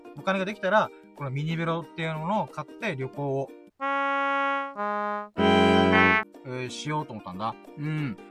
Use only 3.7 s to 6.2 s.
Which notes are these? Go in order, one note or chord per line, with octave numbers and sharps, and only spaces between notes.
C#4
G#3
F#2 G#3 E4 G5
A3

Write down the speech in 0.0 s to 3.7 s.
お金ができたら、このミニベロっていうものを買って旅行を、